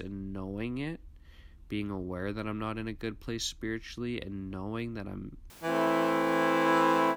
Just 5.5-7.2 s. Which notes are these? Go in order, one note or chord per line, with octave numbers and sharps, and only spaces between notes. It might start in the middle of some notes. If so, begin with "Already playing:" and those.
E3 A3 C4 E4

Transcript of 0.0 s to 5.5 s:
and knowing it, being aware that I'm not in a good place spiritually, and knowing that I'm